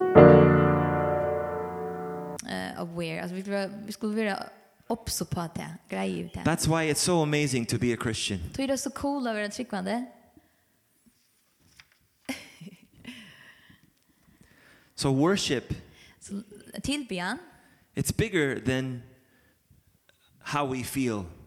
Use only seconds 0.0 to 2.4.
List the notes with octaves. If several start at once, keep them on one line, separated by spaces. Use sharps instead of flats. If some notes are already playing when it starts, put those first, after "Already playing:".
Already playing: F#4
F2 D3 F#3 A#3 D4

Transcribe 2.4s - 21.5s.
aware. Alltså vi vi skulle vara uppså på det, grejer det. That's why it's so amazing to be a Christian. Tror det så cool att vara tryggvande? So worship. Så tillbedjan. It's bigger than how we feel.